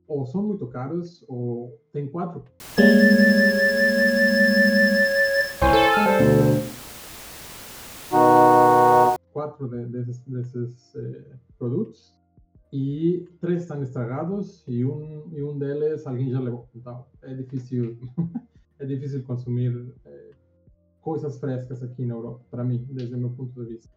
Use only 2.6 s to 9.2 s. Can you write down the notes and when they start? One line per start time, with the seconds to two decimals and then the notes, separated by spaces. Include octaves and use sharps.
2.78 G3 G#3 A#3 C#5 A6
5.62 C2 E4 C5 C#5 G#5
5.73 A4
5.94 G#3 F6
6.06 G3 C5
6.19 D2 B2
8.13 B2 D#3 D#4 F#4